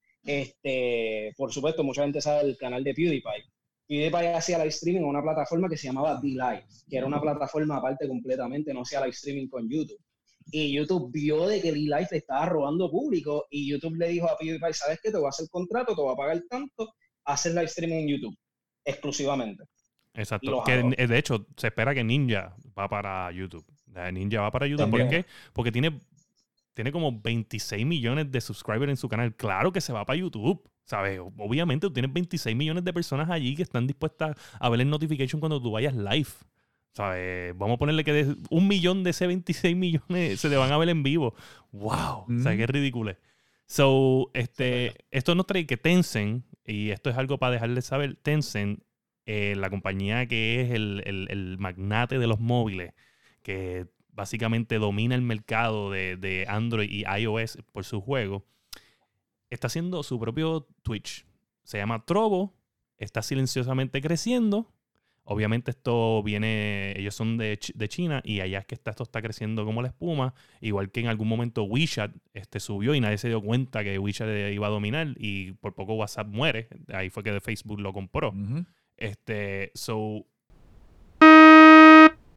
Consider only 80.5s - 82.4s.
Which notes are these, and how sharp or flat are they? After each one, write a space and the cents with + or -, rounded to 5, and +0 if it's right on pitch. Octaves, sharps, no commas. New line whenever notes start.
D#4 +20